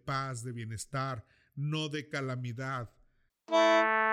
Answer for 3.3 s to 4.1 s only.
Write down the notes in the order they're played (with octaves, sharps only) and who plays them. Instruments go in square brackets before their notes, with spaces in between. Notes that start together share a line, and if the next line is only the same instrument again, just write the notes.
[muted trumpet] A3 [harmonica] E4